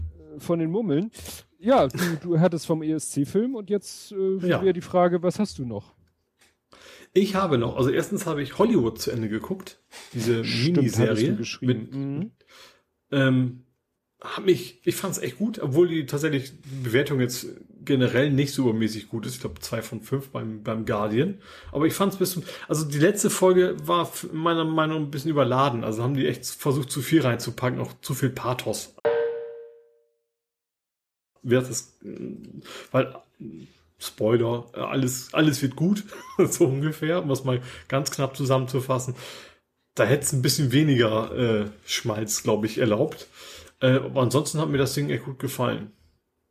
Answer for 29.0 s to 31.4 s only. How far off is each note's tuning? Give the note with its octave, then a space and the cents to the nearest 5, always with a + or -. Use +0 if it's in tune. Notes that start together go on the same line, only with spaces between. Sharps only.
A#4 +0 D5 +0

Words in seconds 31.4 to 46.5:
Wird das, weil, Spoiler, alles, alles wird gut, so ungefähr, um das mal ganz knapp zusammenzufassen. Da hätte es ein bisschen weniger äh, Schmalz, glaube ich, erlaubt. Äh, aber ansonsten hat mir das Ding echt gut gefallen.